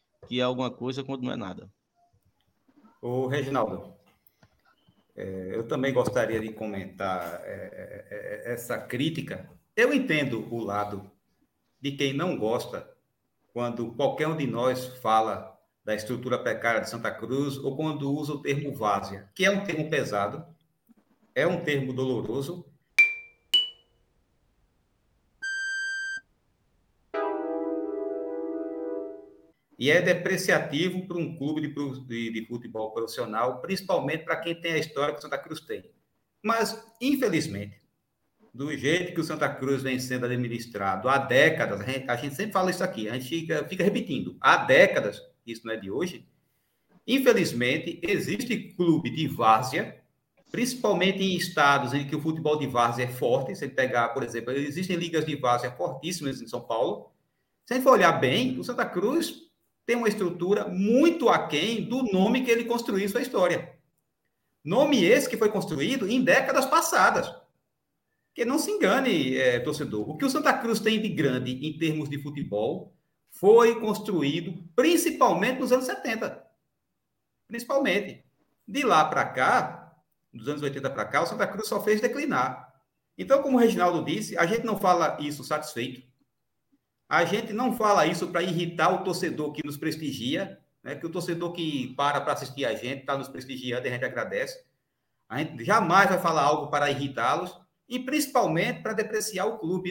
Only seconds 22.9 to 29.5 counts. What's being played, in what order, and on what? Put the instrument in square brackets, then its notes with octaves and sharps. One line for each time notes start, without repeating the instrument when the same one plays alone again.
[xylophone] D7
F#7
[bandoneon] G6
[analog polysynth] D#4 E4 G4 G#4 B4 E5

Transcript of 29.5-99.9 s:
e é depreciativo para um clube de, de, de futebol profissional, principalmente para quem tem a história que Santa Cruz tem. Mas, infelizmente, do jeito que o Santa Cruz vem sendo administrado há décadas, a gente, sempre fala isso aqui, a gente fica, fica repetindo, há décadas, isso não é de hoje, infelizmente, existe clube de várzea principalmente em estados em que o futebol de várzea é forte. Se pegar, por exemplo, existem ligas de várzea fortíssimas em São Paulo. Se a gente for olhar bem, o Santa Cruz tem uma estrutura muito aquém do nome que ele construiu em sua história. Nome esse que foi construído em décadas passadas. Que não se engane, é, torcedor. O que o Santa Cruz tem de grande em termos de futebol foi construído principalmente nos anos 70. Principalmente. De lá para cá, dos anos 80 para cá, o Santa Cruz só fez declinar. Então, como o Reginaldo disse, a gente não fala isso satisfeito. A gente não fala isso para irritar o torcedor que nos prestigia, né? que o torcedor que para para assistir a gente está nos prestigiando e a gente agradece. A gente jamais vai falar algo para irritá-los e principalmente para depreciar o clube.